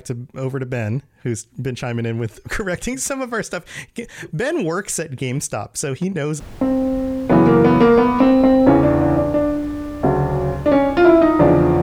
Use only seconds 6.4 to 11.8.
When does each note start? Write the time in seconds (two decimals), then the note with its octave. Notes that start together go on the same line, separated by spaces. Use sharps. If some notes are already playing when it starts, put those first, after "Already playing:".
6.61 C4
7.29 F#2 C#3 E3 B3
7.47 A#3
7.64 B3
7.80 A#3
7.98 B3
8.20 C4
8.43 C4
8.66 E2 C#3 E3 C#4
8.83 D4
9.01 D4
9.17 D4
9.34 D4
10.03 D2 C#3 F#3
10.66 D4
10.72 C#4
10.97 F4
11.05 E4
11.21 D#4
11.39 E2 C#3 F3 D4